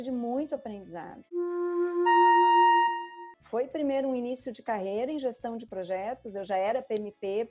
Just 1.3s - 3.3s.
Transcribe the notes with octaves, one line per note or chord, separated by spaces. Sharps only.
F4
A#5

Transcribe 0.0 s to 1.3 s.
de muito aprendizado.